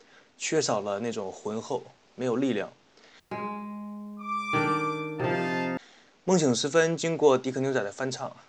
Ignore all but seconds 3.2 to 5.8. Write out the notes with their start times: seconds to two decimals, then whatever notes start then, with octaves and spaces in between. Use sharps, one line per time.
3.31 G#3
4.20 D6
4.53 D#3 D4 A4
5.20 C3 F3 D#4 F5 A5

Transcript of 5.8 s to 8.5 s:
梦醒时分，经过迪克牛仔的翻唱，